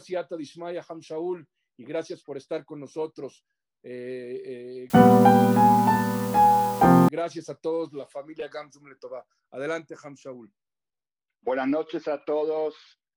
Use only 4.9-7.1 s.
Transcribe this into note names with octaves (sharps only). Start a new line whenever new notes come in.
A#2 G3 B3 F#5
G5
G#5
A5
G#5
C3 F3 A#3 G5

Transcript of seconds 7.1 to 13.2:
gracias a todos, la familia Gamsum Letová. Adelante, Ham Shaul. Buenas noches a todos.